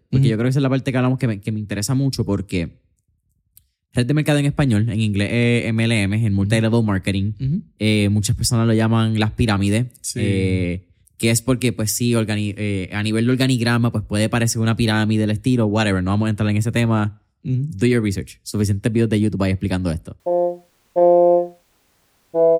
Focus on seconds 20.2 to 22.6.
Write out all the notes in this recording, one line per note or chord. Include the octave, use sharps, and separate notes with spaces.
F3
F3
E3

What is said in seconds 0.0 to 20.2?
Porque yo creo que esa es la parte que hablamos que me, que me interesa mucho porque red de mercadeo en español, en inglés eh, MLM, en multi-level marketing, eh, muchas personas lo llaman las pirámides. Sí. eh, que es porque, pues sí, eh, a nivel de organigrama, pues puede parecer una pirámide del estilo, whatever. No vamos a entrar en ese tema. Do your research. Suficientes videos de YouTube ahí explicando esto.